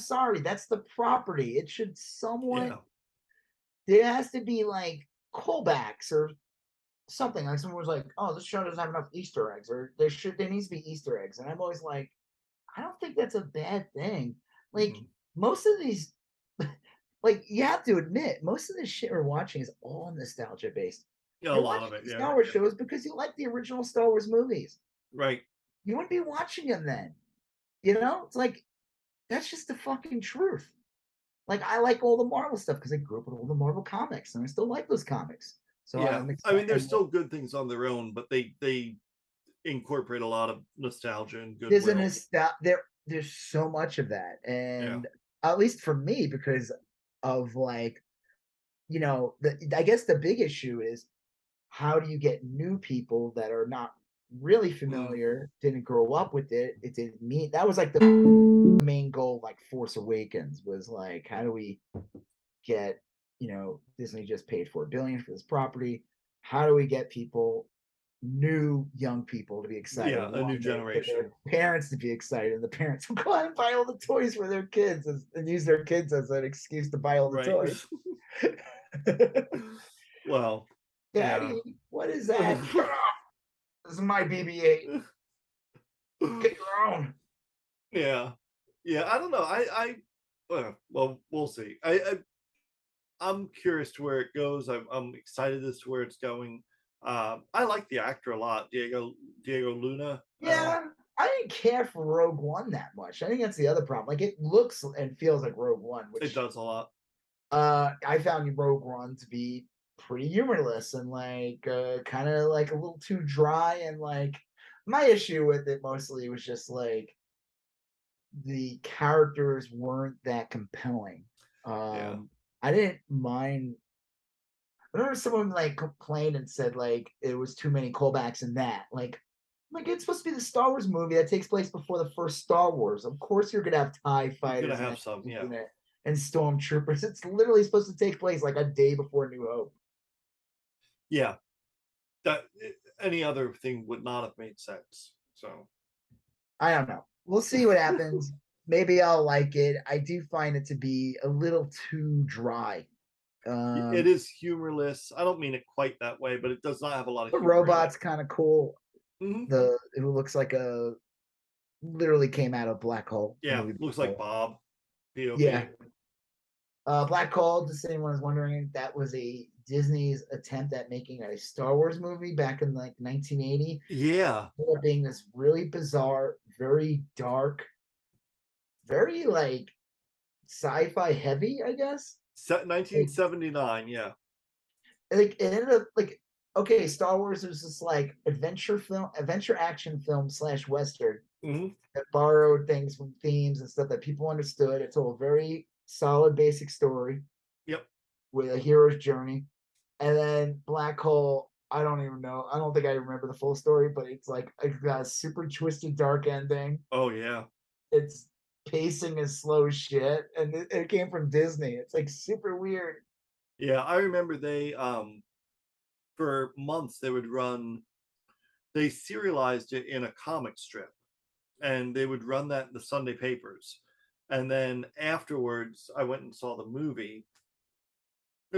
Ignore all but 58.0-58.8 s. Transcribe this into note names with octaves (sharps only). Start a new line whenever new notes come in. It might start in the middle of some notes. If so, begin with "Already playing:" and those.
Already playing: A3
A3
F#3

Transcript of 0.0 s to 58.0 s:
sorry, that's the property. It should somewhat. yeah. There has to be like callbacks or something. Like someone was like, "Oh, this show doesn't have enough Easter eggs," or there should there needs to be Easter eggs, and I'm always like, I don't think that's a bad thing. Like Mhm. most of these. Like you have to admit, most of the shit we're watching is all nostalgia based. Yeah, a lot of it. Yeah. Star Wars shows because you like the original Star Wars movies. Right. you wouldn't be watching them then. You know, it's like that's just the fucking truth. Like I like all the Marvel stuff because I grew up with all the Marvel comics, and I still like those comics. So yeah, I mean, there's still good things on their own, but they they incorporate a lot of nostalgia and good. there's a goodwill. nostal- there there's so much of that and at least for me because of like you know the i guess the big issue is how do you get new people that are not really mm. familiar didn't grow up with it it didn't mean that was like the